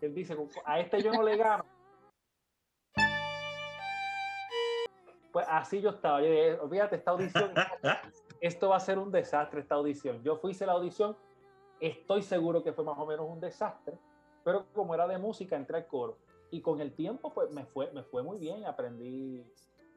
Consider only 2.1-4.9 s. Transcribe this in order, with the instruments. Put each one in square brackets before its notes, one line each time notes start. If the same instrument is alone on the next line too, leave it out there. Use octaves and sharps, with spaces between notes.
[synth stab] G#1 A5 A6 [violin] D5
[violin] G5
A#4 B5